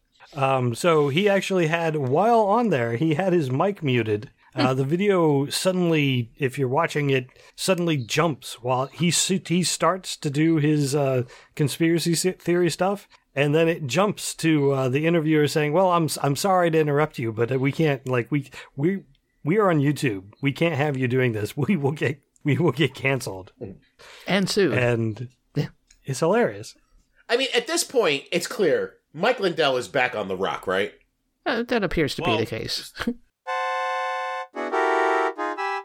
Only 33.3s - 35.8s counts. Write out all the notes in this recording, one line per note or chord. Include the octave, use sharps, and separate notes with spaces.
C5 F#5 A5
B3 D4 E4 F#4 G#4 F#5
E4 F#4 G4 A4 A#4
D#4 F4 G#4
G4 G#5 B5 E6